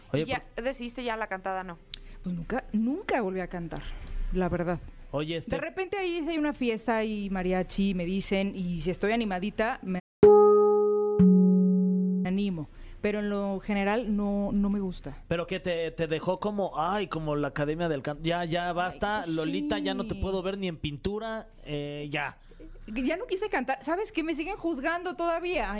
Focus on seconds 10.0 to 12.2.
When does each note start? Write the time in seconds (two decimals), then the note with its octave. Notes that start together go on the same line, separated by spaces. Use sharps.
10.23 G#4
11.19 F#3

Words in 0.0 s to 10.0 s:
Oye, y ya decidiste ya la cantada, ¿no? Pues nunca, nunca volví a cantar, la verdad. Oye, este. De repente ahí hay una fiesta y mariachi, me dicen, y si estoy animadita, me